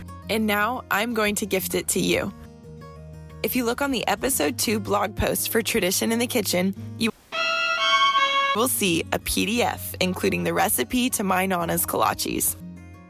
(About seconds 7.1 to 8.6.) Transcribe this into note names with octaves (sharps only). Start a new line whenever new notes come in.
E5 F6
C#6 G6
C#5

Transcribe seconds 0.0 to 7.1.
And now I'm going to gift it to you. If you look on the episode 2 blog post for Tradition in the Kitchen, you